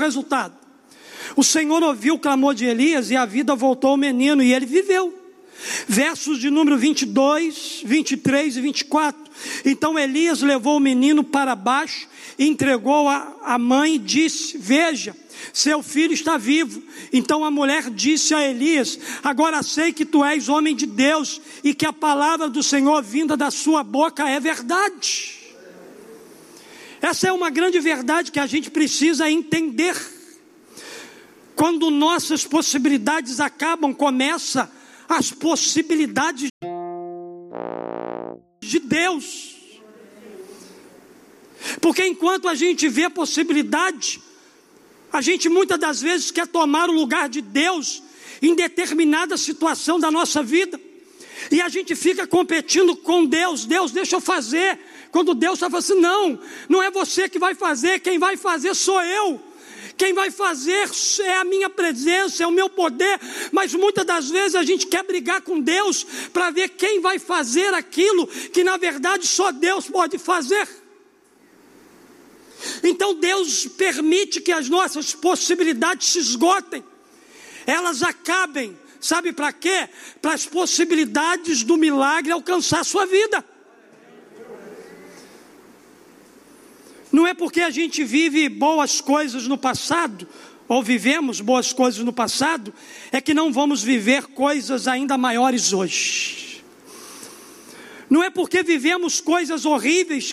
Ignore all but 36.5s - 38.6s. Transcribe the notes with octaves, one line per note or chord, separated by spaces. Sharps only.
F3
A#1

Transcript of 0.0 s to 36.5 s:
resultado? O Senhor ouviu o clamor de Elias e a vida voltou ao menino e ele viveu. Versos de número 22, 23 e 24. Então Elias levou o menino para baixo, entregou a, a mãe e disse: Veja, seu filho está vivo. Então a mulher disse a Elias: Agora sei que tu és homem de Deus e que a palavra do Senhor vinda da sua boca é verdade. Essa é uma grande verdade que a gente precisa entender. Quando nossas possibilidades acabam, começa as possibilidades